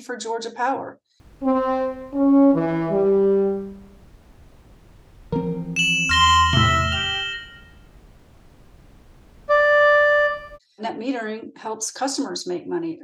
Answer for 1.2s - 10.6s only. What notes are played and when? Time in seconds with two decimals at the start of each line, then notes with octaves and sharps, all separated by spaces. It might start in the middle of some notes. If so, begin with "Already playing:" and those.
1.43 C4
2.13 C#4
2.53 E3
2.91 G3
5.32 E3 F3 C4 A#4
5.76 E7 F#7
6.09 E2 C6 F6 A#6 G7
6.53 A2 C3 E5 G7
6.92 G4 F6
9.49 D5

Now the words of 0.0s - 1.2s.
for Georgia Power.